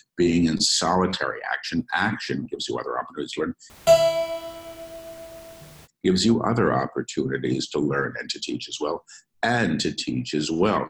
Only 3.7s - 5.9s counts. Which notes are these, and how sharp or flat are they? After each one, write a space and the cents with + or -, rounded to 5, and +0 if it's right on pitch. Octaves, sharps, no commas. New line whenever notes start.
E4 +0 E5 +20